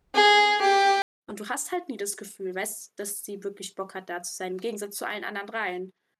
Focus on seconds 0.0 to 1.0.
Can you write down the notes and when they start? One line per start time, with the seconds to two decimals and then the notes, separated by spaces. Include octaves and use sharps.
0.15 G#4
0.62 G4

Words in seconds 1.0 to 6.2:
Und du hast halt nie das Gefühl, weißt, dass sie wirklich Bock hat, da zu sein. Im Gegensatz zu allen anderen dreien.